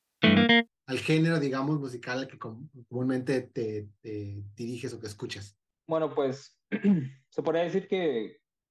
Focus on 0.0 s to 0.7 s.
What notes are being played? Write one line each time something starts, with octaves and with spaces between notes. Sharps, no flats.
G2 E3 A3
A#3
A#3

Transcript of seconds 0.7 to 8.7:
al género, digamos, musical al que comúnmente te, diriges o que escuchas? Bueno, pues se podría decir que